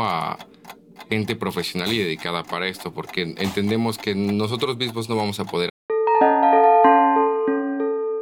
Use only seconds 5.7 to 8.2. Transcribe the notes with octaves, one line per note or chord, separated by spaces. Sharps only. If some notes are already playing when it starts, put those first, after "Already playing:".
A4
A#5
A5
C#4 D#5 F#5
F5 A5
A4
F5 A5
C#4 A5 C6
A4
C#4
A4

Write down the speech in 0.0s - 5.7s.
a gente profesional y dedicada para esto, porque entendemos que nosotros mismos no vamos a poder